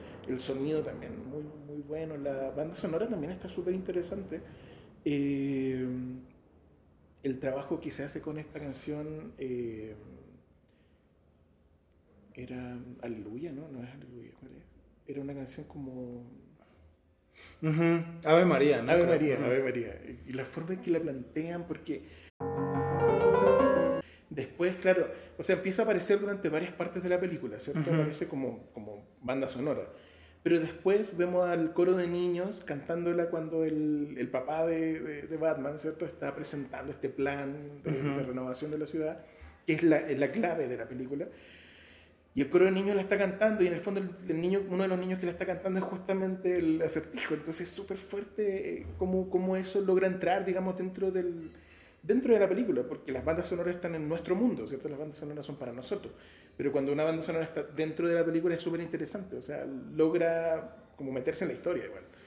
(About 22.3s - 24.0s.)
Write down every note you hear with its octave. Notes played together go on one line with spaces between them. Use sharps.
F#1
F#1
F#1
E2
A#4
G3 A4
G3 A#4
B4
G3 C5
C4 C#5
E3